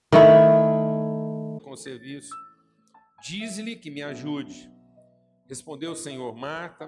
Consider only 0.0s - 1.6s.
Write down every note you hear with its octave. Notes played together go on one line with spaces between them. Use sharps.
D#3 A3 E4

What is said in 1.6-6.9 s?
com o serviço. Diz-lhe que me ajude. Respondeu o Senhor: Marta,